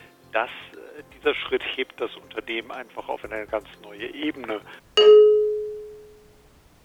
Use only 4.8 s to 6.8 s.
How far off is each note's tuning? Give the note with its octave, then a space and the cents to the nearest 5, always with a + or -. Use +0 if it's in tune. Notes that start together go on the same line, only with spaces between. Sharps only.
G#4 +35